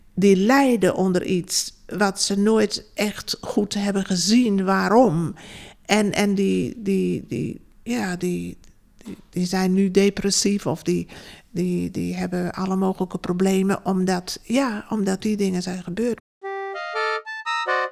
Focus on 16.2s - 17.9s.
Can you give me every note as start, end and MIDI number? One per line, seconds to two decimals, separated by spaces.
16.43 16.72 67
16.74 16.94 75
16.74 16.94 77
16.95 17.16 69
16.95 17.16 75
16.95 17.16 86
16.95 17.16 89
17.26 17.40 81
17.46 17.63 82
17.46 17.63 87
17.46 17.63 88
17.67 17.84 66
17.67 17.84 72
17.67 17.84 74
17.67 17.84 75
17.67 17.84 78